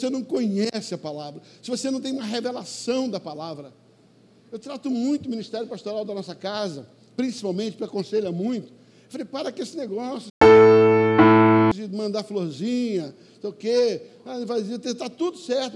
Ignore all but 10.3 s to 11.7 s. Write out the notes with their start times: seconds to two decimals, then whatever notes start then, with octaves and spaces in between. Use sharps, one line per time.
10.41 A2 A4
11.18 A2